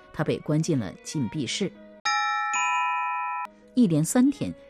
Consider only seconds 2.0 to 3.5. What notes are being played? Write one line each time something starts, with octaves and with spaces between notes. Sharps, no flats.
G#5 E6 A6 A#6 D7
B5 D7 D#7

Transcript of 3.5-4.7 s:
一连三天，